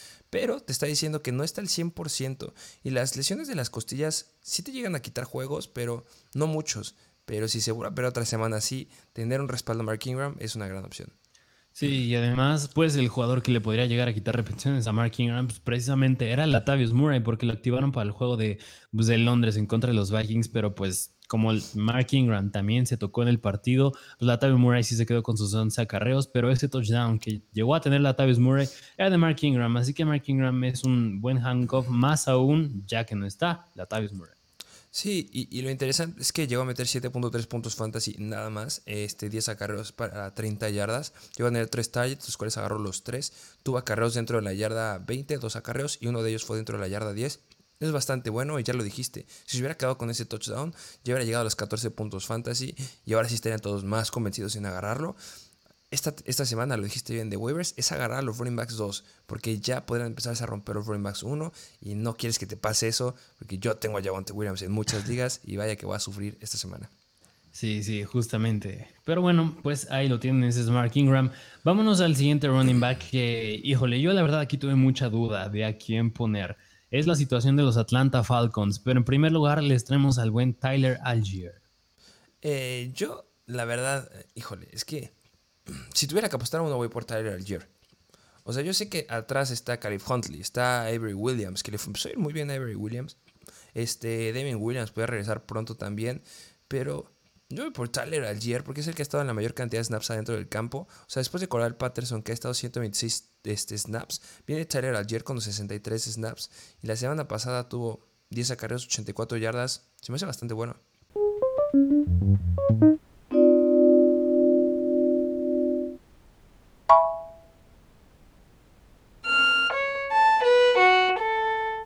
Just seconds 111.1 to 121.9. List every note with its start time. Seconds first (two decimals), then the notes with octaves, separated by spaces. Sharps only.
111.16 G#4
111.42 C5
111.58 D5
111.74 C#4
111.91 D4
112.07 F2
112.22 G2
112.40 F2
112.58 C#5
112.70 A2
112.82 D#4
113.31 C4 D#4 F4 D5
116.89 E5 G#5 B5 C#6
119.26 F6
119.73 C#5
120.11 A5
120.42 B4
120.77 F#4
121.18 A4